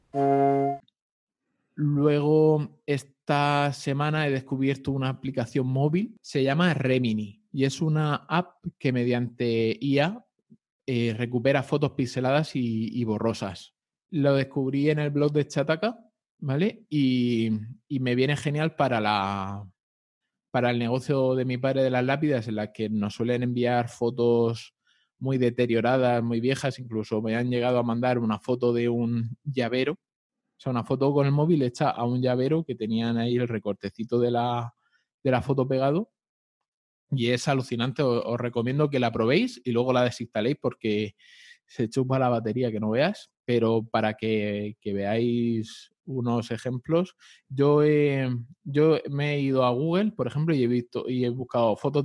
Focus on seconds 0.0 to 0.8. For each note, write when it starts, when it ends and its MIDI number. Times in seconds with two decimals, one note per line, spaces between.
0.15 0.69 49
0.15 0.71 77